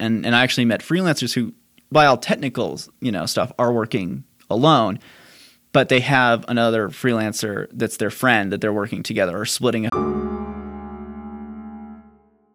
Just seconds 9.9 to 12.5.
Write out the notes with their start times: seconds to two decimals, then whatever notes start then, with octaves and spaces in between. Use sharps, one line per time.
9.92 D2 G#3 F#4 D6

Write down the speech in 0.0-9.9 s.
And and I actually met freelancers who, by all technicals, you know, stuff, are working alone, but they have another freelancer that's their friend that they're working together or splitting a